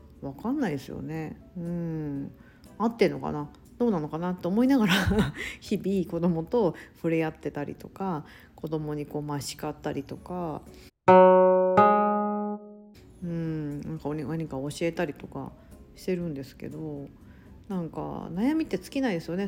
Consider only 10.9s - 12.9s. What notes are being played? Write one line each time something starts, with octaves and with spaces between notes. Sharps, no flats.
F#3
G#3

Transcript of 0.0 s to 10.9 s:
分かんないですよね。うん。合ってんのかな？どうなのかなと思いながら日々子供と触れ合ってたりとか子供にこうまあ叱ったりとか